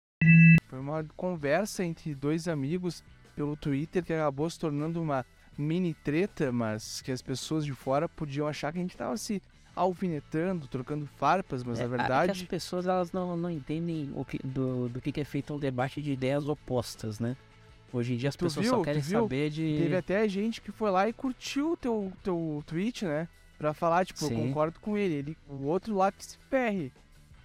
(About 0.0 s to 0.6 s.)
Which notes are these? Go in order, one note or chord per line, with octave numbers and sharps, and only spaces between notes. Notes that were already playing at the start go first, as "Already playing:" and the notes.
E3